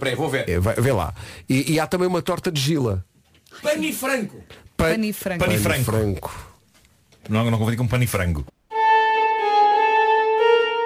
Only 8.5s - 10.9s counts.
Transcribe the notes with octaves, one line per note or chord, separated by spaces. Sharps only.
A4
G#4
A4
A#4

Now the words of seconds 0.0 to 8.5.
Peraí, vou ver. É, vai- vê lá. E, e há também uma torta de gila. Pani Franco. Pa- Pani franco. Pani Pani franco. Não, não confundi com pano e frango.